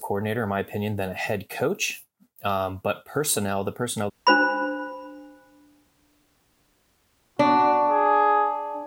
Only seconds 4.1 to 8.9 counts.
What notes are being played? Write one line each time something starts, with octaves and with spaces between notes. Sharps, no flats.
D4 C5 B5
D4 F#4
G#4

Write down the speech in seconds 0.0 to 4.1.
coordinator, in my opinion, than a head coach. Um, but personnel, the personnel